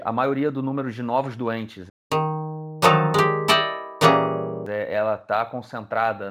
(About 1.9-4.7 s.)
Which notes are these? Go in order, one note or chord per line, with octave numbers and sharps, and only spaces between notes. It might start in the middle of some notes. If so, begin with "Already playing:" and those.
D#3
D3 D#3 F3 F#3 D#4 A4
G#3 G4
E4 A4 D5 D#5 G5
A#2 E3 G3 A#3 C#4 G#4